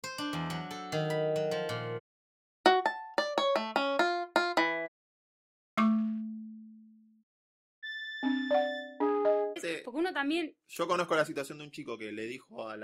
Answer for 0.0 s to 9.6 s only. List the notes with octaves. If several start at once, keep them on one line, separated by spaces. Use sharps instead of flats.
C5
D4
E2
F#3
A4
D#3
B5
F#3
F3
A#2
F#4
A5
D5
C#5
A3
C#4
F4
F4
E3
A3 C#6 D6
A6
C4 D4
D5 F#5
D4 G#4
D#5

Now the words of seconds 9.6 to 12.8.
aparte, Porque uno también yo conozco la situación de un chico que le dijo al